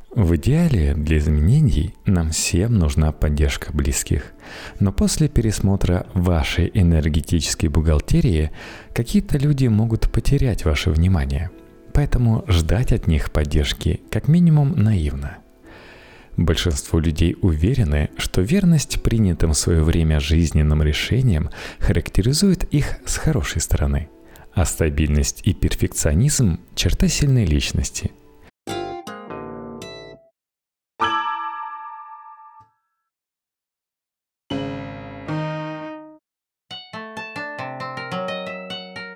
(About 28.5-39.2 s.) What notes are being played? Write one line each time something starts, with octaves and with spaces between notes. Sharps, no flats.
G1 E4 F4 F5 G5
G#3 A#3 C5 F5
A1 D3 D#5
E5
A5 A#5 D6 E6 G#6 F#7
G#1 C#3 F#7
D#3 D#4
F#5
A3
A5
D4
C3
C4
A#4
F#3
D#5
E5
F#5
A#4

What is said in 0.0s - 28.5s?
В идеале для изменений нам всем нужна поддержка близких. Но после пересмотра вашей энергетической бухгалтерии какие-то люди могут потерять ваше внимание. Поэтому ждать от них поддержки как минимум наивно. Большинство людей уверены, что верность принятым в свое время жизненным решениям характеризует их с хорошей стороны, а стабильность и перфекционизм– черта сильной личности–